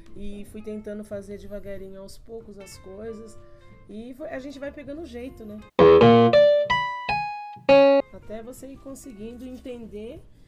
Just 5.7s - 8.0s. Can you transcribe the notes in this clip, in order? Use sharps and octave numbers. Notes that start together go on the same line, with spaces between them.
E2
A#2
D5
B5
G#5
C#4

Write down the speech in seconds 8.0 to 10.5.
Até você ir conseguindo entender